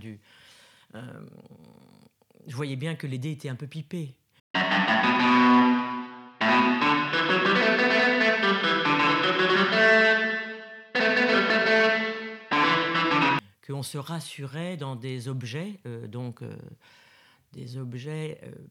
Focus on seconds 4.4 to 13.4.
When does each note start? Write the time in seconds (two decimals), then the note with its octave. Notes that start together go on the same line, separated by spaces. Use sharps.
4.55 F#2
4.71 G2
4.88 A2
5.04 B2
5.20 B2
6.41 A2
6.48 B2
6.82 D3
7.13 E3
7.30 F#3
7.46 G3
7.56 B3
7.62 A3
7.79 B3
7.91 A3
7.99 B3
8.21 A3
8.43 G3
8.64 E3
8.85 D3
8.99 D3
9.07 E3
9.24 F#3
9.39 F#3
9.50 F#3
9.56 G3
9.72 A3
10.95 B3
11.00 A3
11.17 B3
11.29 A3
11.33 G3
11.50 A3
11.66 A3
12.53 D3
12.63 E3
12.95 E3
13.11 D3
13.22 C#3